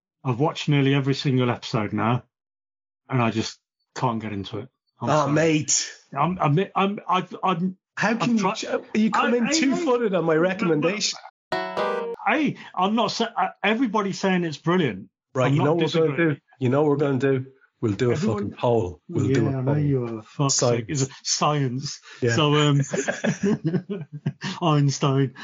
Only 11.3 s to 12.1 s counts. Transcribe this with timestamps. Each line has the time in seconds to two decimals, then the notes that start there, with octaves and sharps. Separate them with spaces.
11.52 F#3 E4 F#4
11.77 G3 G#3 A#3 G4 B4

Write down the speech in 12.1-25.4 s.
Hey, I'm not saying everybody's saying it's brilliant. Right, I'm you know what we're going to do. You know what we're going to do. We'll do a Everyone, fucking poll. We'll yeah, do a poll. I know you are. Fuck science. Sake. science. Yeah. So, um, Einstein.